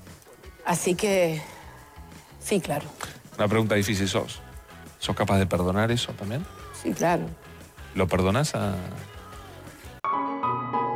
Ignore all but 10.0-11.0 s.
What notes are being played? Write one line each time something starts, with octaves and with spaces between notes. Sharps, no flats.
C#6
C#4 G#5 B5
A#3
B2 B5 D#6
A#3
A#3 G#5 B5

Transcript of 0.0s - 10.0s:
Así que, sí, claro, Una pregunta difícil, ¿sos? ¿Sos capaz de perdonar eso también? sí, claro. ¿Lo perdonás a...?